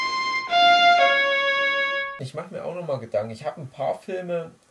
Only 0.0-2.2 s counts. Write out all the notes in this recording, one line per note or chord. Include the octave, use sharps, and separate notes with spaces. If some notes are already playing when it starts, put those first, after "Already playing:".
Already playing: C6
F5
C#5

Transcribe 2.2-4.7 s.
Ich mache mir auch noch mal Gedanken. Ich habe ein paar Filme